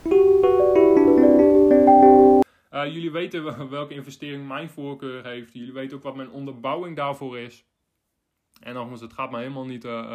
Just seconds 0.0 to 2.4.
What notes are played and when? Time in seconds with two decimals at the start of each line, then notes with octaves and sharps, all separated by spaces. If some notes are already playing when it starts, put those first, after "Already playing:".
0.06 E4
0.11 F#4 G4
0.27 G4
0.43 F#4 B4
0.60 D5
0.76 E4 G4
0.91 G4
0.97 D4
1.07 B4
1.18 C4
1.23 D5
1.39 D4 G4
1.55 G4
1.71 C4 D5
1.87 G5
2.02 C4 G4
2.19 G4